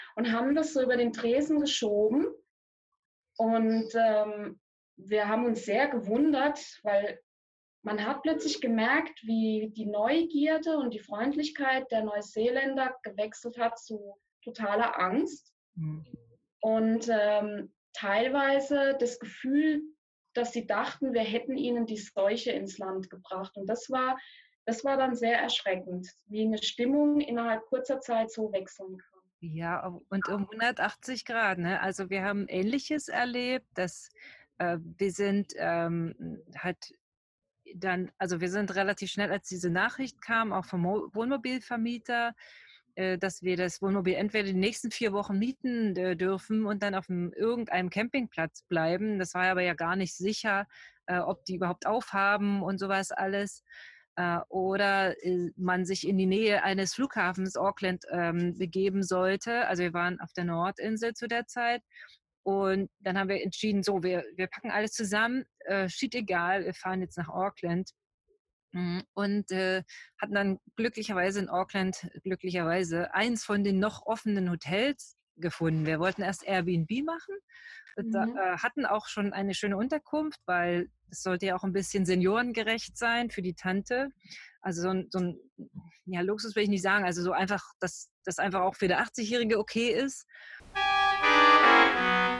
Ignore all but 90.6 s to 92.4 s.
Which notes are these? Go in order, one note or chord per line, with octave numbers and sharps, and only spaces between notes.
G4 G#5
D4 D#4 G4 G#4 B4 D5
A#3 C4 C#4 E4 F#4 G#4
F#3 B3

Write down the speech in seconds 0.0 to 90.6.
und haben das so über den Tresen geschoben. Und ähm, wir haben uns sehr gewundert, weil man hat plötzlich gemerkt, wie die Neugierde und die Freundlichkeit der Neuseeländer gewechselt hat zu totaler Angst. Mhm. Und ähm, teilweise das Gefühl, dass sie dachten, wir hätten ihnen die Seuche ins Land gebracht. Und das war, das war dann sehr erschreckend, wie eine Stimmung innerhalb kurzer Zeit so wechseln kann. Ja, und um 180 Grad. Ne? Also wir haben Ähnliches erlebt, dass äh, wir sind ähm, halt dann, also wir sind relativ schnell, als diese Nachricht kam, auch vom Wohnmobilvermieter, dass wir das Wohnmobil entweder die nächsten vier Wochen mieten äh, dürfen und dann auf einem, irgendeinem Campingplatz bleiben. Das war aber ja gar nicht sicher, äh, ob die überhaupt aufhaben und sowas alles. Oder man sich in die Nähe eines Flughafens Auckland ähm, begeben sollte. Also wir waren auf der Nordinsel zu der Zeit und dann haben wir entschieden, so, wir, wir packen alles zusammen, äh, steht egal, wir fahren jetzt nach Auckland. Mhm, und äh, hatten dann glücklicherweise in Auckland, glücklicherweise, eins von den noch offenen Hotels gefunden. Wir wollten erst Airbnb machen, mhm. da, äh, hatten auch schon eine schöne Unterkunft, weil es sollte ja auch ein bisschen seniorengerecht sein für die Tante. Also so ein, so ein ja, Luxus will ich nicht sagen, also so einfach, dass das einfach auch für der 80-Jährige okay ist.